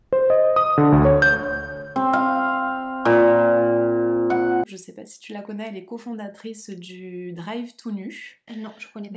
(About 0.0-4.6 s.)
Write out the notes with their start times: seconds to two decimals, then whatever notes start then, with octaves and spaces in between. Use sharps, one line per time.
0.13 C5
0.30 D#5
0.56 D#6
0.78 D3
0.92 D2
1.05 C#5
1.22 G6
1.96 C4
2.13 F5
3.05 A#2
4.30 F#5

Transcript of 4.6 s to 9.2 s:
Je sais pas si tu la connais. Elle est cofondatrice du Drive Tout Nu. Euh, non, je connais pas.